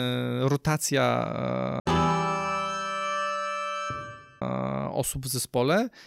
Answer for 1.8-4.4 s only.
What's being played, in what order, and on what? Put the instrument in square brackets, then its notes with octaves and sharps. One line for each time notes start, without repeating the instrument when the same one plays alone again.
[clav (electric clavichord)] E2 [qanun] G3 [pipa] E4 G#4 A4 [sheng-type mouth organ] D5 E6 G6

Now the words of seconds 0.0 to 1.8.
rotacja